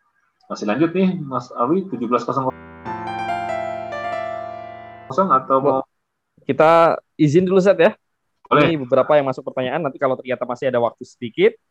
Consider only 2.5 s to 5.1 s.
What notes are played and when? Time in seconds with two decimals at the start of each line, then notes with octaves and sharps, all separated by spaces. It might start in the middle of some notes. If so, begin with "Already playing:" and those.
Already playing: E2 G3
2.85 A2 F3 A5
3.07 G5
3.19 G5
3.28 F5
3.49 E5
3.92 D5
4.04 F5
4.12 E5